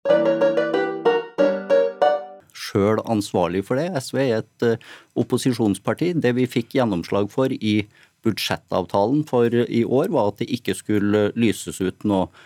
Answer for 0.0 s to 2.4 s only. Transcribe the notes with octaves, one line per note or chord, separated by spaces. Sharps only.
C#5
E3 G3 A#3 B4 D5
A#4 C#5
A#4 C#5
B4 D5
G4 B4
F#4 A#4
G3 B3 D4 A#4 C#5
A#4 C#5
D5 F#5